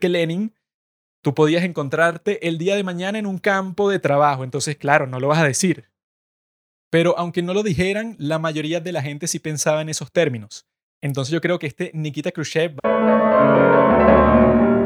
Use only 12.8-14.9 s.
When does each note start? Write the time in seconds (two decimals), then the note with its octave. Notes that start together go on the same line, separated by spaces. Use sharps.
12.84 A3 B4 C#5
13.02 A3
13.08 C#5 D#5
13.19 A3
13.31 C5 D5
13.37 C#3
13.44 B4
13.54 F#3 A#4 C5
13.72 A3 B4 C#5
13.90 D2
14.00 E5
14.08 D2 C#5 D#5
14.25 A#2
14.44 A#2
14.60 G3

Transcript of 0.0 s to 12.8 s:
que Lenin, tú podías encontrarte el día de mañana en un campo de trabajo. Entonces, claro, no lo vas a decir. Pero aunque no lo dijeran, la mayoría de la gente sí pensaba en esos términos, Entonces yo creo que este Nikita Khrushchev